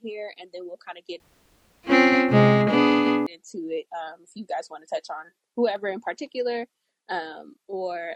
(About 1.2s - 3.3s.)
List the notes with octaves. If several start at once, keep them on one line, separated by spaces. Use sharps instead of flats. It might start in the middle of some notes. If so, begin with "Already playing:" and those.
C4 C#4 F4
C3 G#3
B3 D4 G#4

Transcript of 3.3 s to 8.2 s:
into it. Um, if you guys want to touch on whoever in particular, um, or